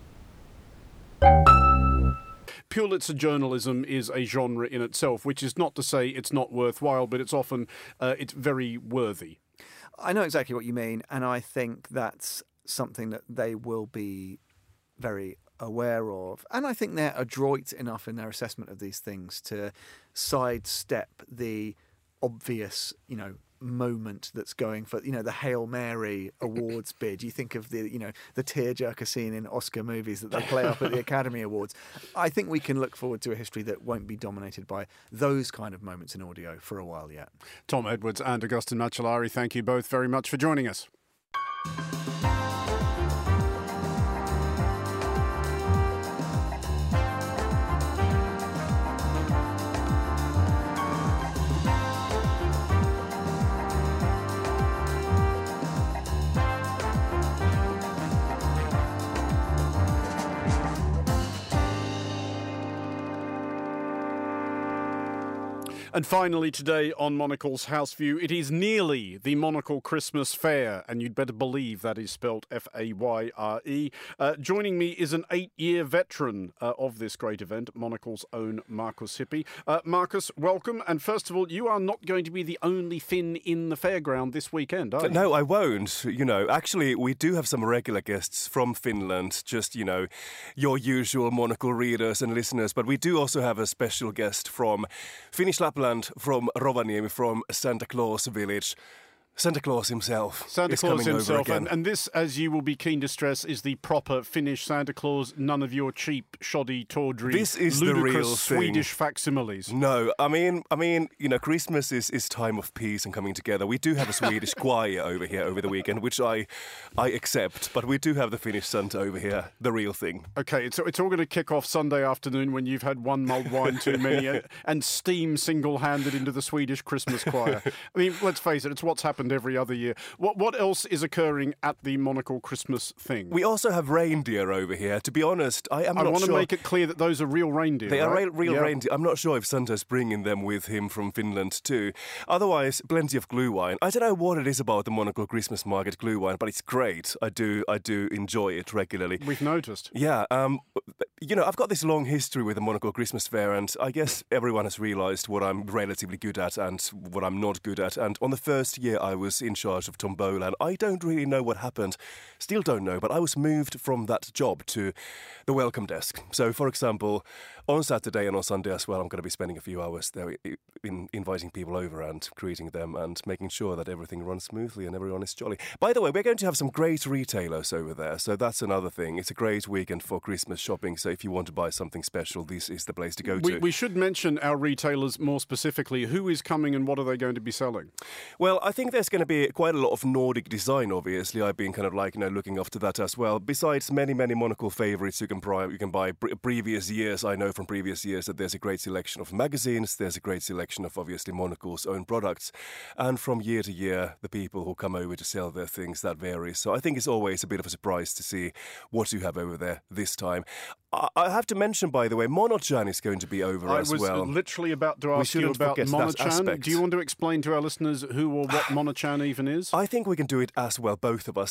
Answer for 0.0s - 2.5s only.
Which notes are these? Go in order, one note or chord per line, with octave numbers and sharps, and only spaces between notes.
D#2 C#5 F#5 G5
C2 E6